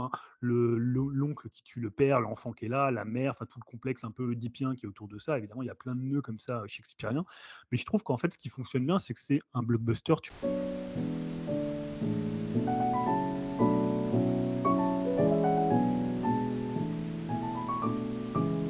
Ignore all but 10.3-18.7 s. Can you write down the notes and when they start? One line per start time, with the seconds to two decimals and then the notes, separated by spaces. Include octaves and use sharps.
10.42 F#3 B3 D4 C#5
10.95 E3 G#3 B3 D4
11.47 D3 A3 D4 D5
12.01 A2 E3 G#3 D4
12.54 B2 A3 D4
12.67 F#5
12.80 F#5
12.93 B5
13.06 C#3 F#3 C#4 E4 A5
13.59 B2 F#3 A3 D4 B5
14.12 B2 F#3 C#4 E4
14.65 F#3 C#4 E4 C#6
14.78 A5
15.05 B4
15.17 E3 G#3 C#4 E4 D5
15.31 E5
15.44 F#5
15.57 F#5
15.70 B2 F#3 B3 D4 G#5
16.23 B2 G#3 B3 D4 A5
16.76 E3 A3 D4
17.29 B2 A3 E4 G#5
17.42 A5
17.55 B5
17.68 C#6
17.82 B2 A3 D4 D6
18.34 C#3 E3 G#3 D6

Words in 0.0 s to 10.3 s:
Hein. L'oncle qui tue le père, l'enfant qui est là, la mère, enfin tout le complexe un peu oedipien qui est autour de ça. Évidemment, il y a plein de nœuds comme ça shakespeariens. Mais je trouve qu'en fait, ce qui fonctionne bien, c'est que c'est un blockbuster, tu